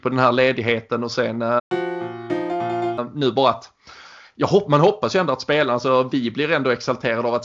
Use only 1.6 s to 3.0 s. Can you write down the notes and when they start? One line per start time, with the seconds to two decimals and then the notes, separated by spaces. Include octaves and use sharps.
1.71 F3 F#4
2.01 A#2
2.30 F3 D#4
2.50 F4
2.60 A#2
2.69 F4
2.82 F4